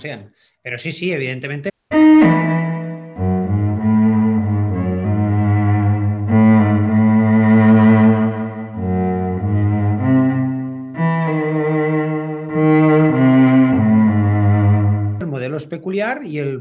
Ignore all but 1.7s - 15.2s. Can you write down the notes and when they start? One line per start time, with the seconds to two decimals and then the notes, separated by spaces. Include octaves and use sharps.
1.92 D#4
2.24 E3
3.17 F#2
3.48 G#2
3.79 A2
4.42 G#2
4.73 F#2
5.04 G#2
6.29 A2
6.59 G#2
6.91 A2
8.78 F#2
9.40 G#2
10.02 C3
10.96 E3
11.27 D#3
12.52 D#3
13.13 C3
13.76 A2
14.07 G#2